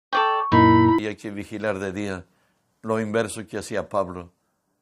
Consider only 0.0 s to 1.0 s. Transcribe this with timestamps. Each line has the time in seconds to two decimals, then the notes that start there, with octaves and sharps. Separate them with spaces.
0.13 A4 D5 G5 C#6
0.52 F#2 A#2 A#3 D#4 E4 B5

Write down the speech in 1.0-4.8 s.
y hay que vigilar de día, lo inverso que hacía Pablo.